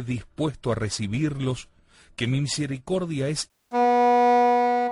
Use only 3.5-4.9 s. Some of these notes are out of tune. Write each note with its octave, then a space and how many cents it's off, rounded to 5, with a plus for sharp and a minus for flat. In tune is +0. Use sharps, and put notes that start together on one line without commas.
B3 -25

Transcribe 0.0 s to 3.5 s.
dispuesto a recibirlos que mi misericordia es